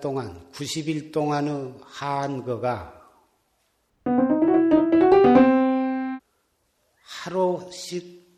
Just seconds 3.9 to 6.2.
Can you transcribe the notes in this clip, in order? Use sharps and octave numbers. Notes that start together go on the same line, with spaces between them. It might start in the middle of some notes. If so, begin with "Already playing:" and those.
B3
C4
D#4
E4
F#4
E4
D#4
E4
E4
F#4
G4
B3
C4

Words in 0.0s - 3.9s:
동안, 90일 동안의 한거가